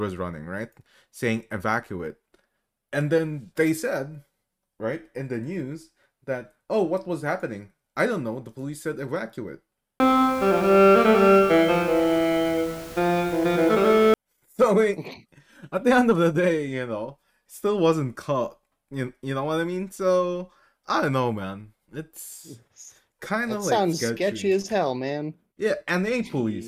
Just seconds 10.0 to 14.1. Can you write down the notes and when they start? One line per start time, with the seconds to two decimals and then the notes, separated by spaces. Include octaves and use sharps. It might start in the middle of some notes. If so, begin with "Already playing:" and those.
Already playing: C4
10.41 G3
10.51 F3
10.62 G3
10.96 A#3
11.05 A3
11.14 G3
11.50 E3
11.68 F3
11.87 E3
12.96 F3
13.32 E3
13.44 F3
13.57 E3
13.69 A3
13.76 G3
13.84 A3